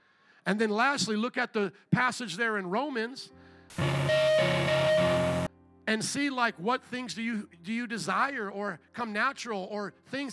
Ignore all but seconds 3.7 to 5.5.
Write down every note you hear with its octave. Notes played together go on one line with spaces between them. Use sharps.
F2 C#3 F3
D#5
F2 C#3 F3 C#5
D#5
F2 C3 F3